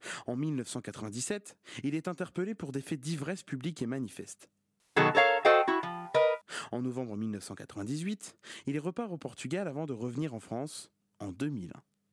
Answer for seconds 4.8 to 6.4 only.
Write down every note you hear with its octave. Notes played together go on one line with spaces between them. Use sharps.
B2 D#3 F#3 F#4 G#4 A4
A4 A#4 C#5 F5
F#4 A4 C5 D#5 F5 G5
E4 F#4
F3
A#4 B4 D#5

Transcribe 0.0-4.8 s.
En 1997, il est interpellé pour des faits d'ivresse publique et manifeste.